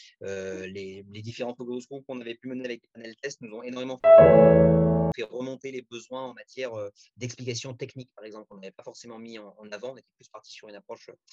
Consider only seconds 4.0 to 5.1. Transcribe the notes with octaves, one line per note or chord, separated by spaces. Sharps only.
E5
E2 E3 A3 C#5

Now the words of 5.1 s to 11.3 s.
fait remonter les besoins en matière d'explication technique, par exemple, qu'on n'avait pas forcément mis en, en, avant. On était plus parti sur une approche